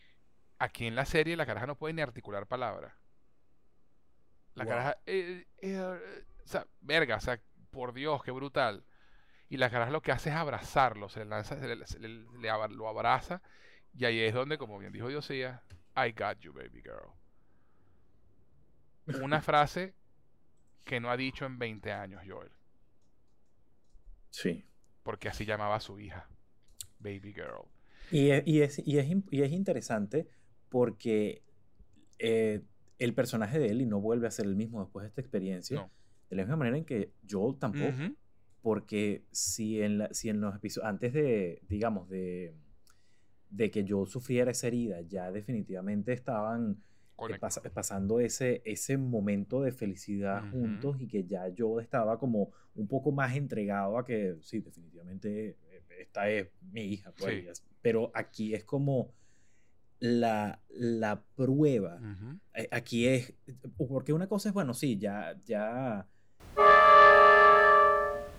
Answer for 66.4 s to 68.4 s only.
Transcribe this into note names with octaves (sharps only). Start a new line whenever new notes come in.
G#3 A#3 G#4 A4 D5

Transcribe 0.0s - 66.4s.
Aquí en la serie la caraja no puede ni articular palabra. La Wow. caraja, eh, eh, eh, o sea, verga, o sea, por Dios, qué brutal. Y la caraja lo que hace es abrazarlo, se le lanza, se le- se le- le abra- lo abraza, y ahí es donde, como bien dijo Diosía, I got you, baby girl. Una frase que no ha dicho en 20 años, Joel, Sí. Porque así llamaba a su hija, baby girl. Y es, y es, y es, y es interesante porque eh, el personaje de Ellie no vuelve a ser el mismo después de esta experiencia. No. De la misma manera en que Joel tampoco. Porque si en, la- si en los episodios, antes de, digamos, de, de que Joel sufriera esa herida, ya definitivamente estaban. Pas- pasando ese, ese momento de felicidad juntos y que ya Joel estaba como un poco más entregado a que, sí, definitivamente eh, esta es mi hija. pues, Sí. Pero aquí es como la, la prueba eh, aquí es, porque una cosa es, bueno, sí, ya, ya,